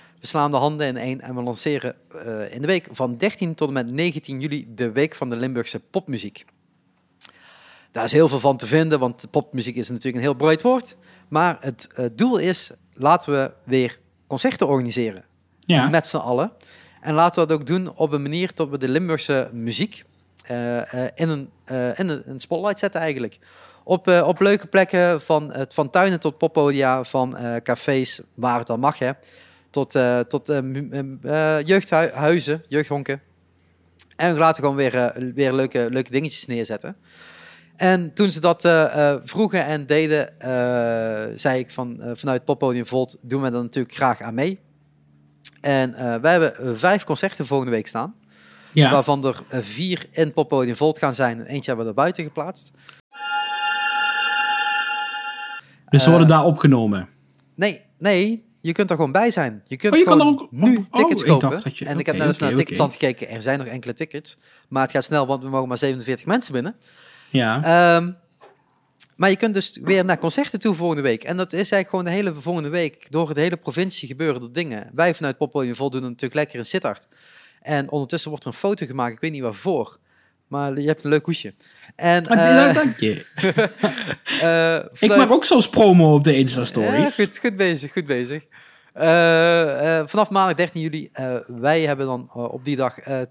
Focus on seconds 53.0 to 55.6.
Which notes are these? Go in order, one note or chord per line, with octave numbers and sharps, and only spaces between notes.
G#5 F6 G6 A6